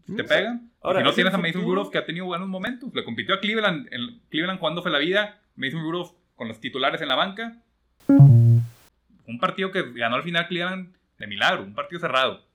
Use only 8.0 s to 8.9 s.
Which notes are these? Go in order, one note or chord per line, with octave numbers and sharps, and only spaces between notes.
C#4
C#3
A#2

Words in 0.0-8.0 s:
te Sí. pegan. Ahora, si no es tienes a Mason Rudolph que ha tenido buenos momentos. Le compitió a Cleveland, en Cleveland jugándose la vida. Mason Rudolph con los titulares en la banca.